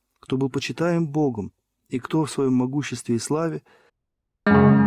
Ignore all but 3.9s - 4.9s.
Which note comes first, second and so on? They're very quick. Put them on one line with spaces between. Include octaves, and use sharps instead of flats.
G#3 F#2 C#3